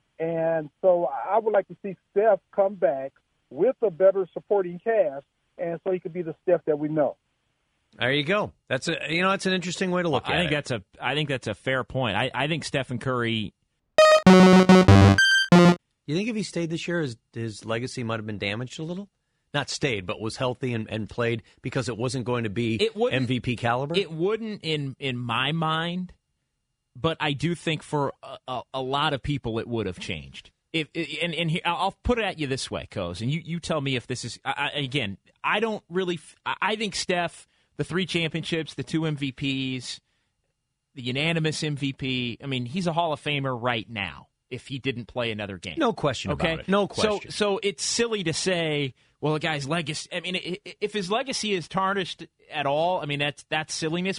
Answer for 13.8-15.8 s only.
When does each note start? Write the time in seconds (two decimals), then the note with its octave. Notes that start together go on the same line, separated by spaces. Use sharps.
13.98 D#5
14.27 F#3
14.68 F#3
14.88 G2
15.18 G6
15.52 F3